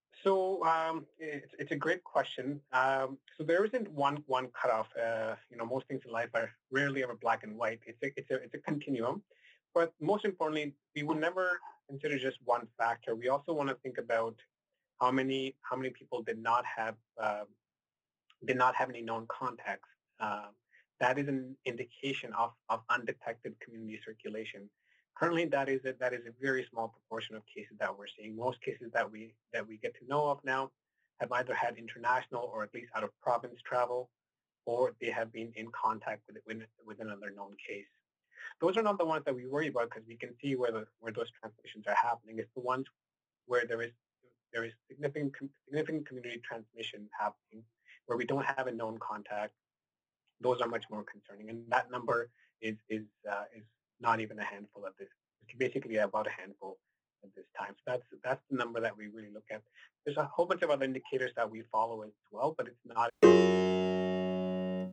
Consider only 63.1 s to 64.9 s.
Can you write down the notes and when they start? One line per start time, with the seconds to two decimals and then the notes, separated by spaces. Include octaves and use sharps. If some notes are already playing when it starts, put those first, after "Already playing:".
63.23 F#2 F4 G#4